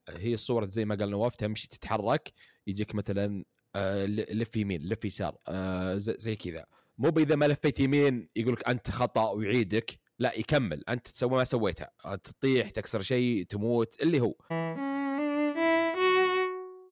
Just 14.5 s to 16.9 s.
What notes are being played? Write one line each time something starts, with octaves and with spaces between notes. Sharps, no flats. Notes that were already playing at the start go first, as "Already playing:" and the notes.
Already playing: E3
C#4
D4
E4
F#4